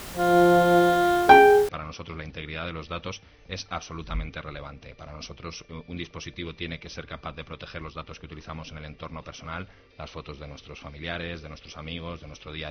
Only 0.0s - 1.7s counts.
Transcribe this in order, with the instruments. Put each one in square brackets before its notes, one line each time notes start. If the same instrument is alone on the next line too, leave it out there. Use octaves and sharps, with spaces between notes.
[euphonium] F3 [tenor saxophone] F4
[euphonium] G#4 [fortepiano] G5